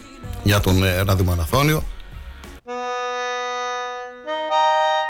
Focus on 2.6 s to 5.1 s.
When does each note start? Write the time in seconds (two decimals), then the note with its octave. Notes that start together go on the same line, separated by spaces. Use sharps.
2.68 B3
4.26 D#4
4.50 D#5 G5 A#5